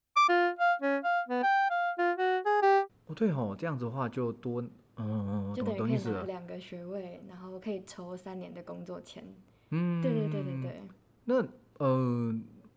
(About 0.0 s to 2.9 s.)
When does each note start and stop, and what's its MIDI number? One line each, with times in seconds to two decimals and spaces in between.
0.16 0.25 86
0.29 0.49 65
0.59 0.73 77
0.82 0.97 61
1.04 1.20 77
1.29 1.43 59
1.43 1.66 79
1.70 1.91 77
1.98 2.12 65
2.17 2.38 66
2.46 2.59 68
2.62 2.79 67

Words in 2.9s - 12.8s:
哦对哦，这样子的话就多，嗯嗯，就等于可以拿两个学位，然后可以抽三年的工作签，嗯，对对对对对，那呃